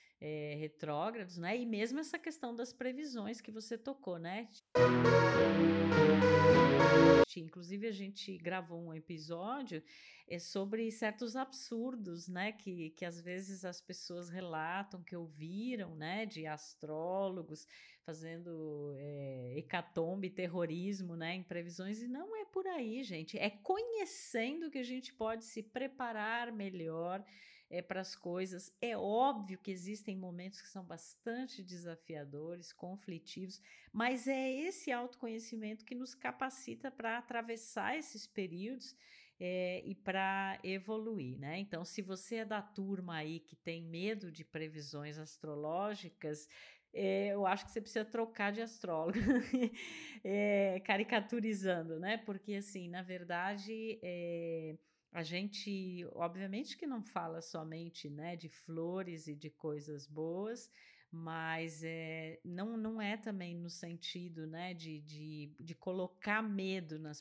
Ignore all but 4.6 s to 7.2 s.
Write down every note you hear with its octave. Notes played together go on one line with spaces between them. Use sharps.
E2 B2 B4 D#5
A#4 C#5
G2 E3
G2 D#3 A#4
B4
E2 C#3 E3 B4
A#4 C#5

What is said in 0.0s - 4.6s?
é, retrógrados, né? E mesmo essa questão das previsões que você tocou, né?